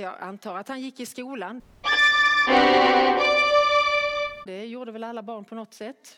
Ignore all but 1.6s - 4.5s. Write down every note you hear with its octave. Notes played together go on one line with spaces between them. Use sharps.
D6 A6
B3 C4 D4 F#4 G4
D5 D6